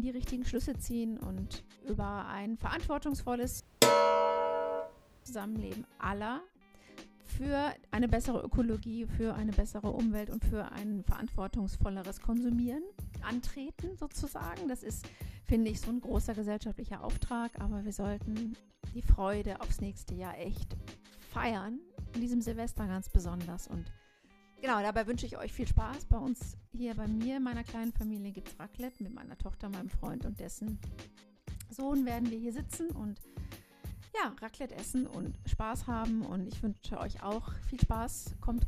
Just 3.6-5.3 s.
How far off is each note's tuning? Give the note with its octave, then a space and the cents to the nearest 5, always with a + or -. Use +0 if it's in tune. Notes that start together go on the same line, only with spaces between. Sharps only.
A3 -30 D4 -40 A#4 +45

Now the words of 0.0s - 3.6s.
die richtigen Schlüsse ziehen und über ein verantwortungsvolles